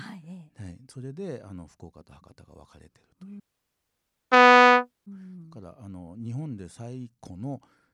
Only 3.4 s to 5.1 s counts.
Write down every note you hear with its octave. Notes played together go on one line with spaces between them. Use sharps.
B3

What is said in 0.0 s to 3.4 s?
はい、はい、それであの福岡と博多が分かれてるという。